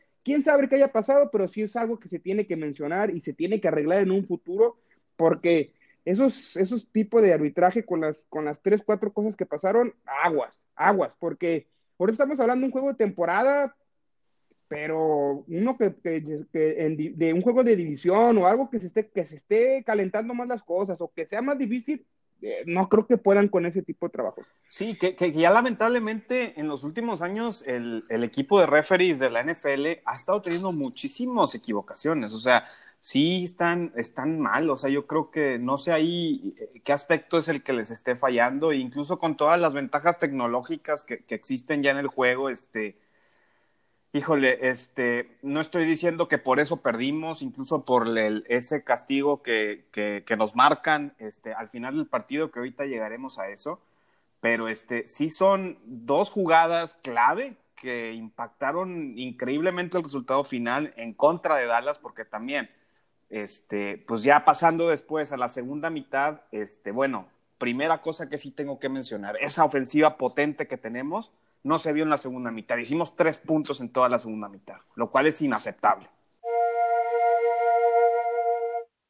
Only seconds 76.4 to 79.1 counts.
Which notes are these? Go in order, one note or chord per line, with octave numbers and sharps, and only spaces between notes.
A#4 F5